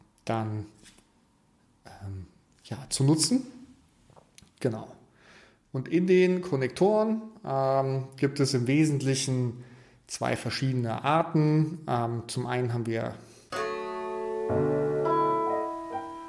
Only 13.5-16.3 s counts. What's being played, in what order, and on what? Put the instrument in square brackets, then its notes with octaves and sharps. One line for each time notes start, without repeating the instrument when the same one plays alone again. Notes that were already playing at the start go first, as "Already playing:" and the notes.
[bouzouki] F#3 A3 [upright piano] C#6 D#6 G#6
[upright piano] B1 B2 D3
[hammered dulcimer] E4
[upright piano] D#5 F#5
A#4 G5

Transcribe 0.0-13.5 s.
dann ähm, ja, zu nutzen. Genau. Und in den Konnektoren ähm, gibt es im Wesentlichen zwei verschiedene Arten. Ähm, zum einen haben wir